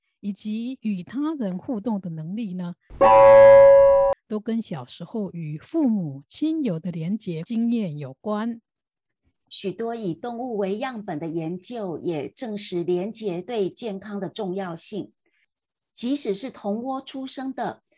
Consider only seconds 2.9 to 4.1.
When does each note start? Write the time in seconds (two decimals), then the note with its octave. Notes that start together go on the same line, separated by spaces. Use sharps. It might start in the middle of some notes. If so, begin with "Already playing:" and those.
3.01 C#5 G5 A5 B5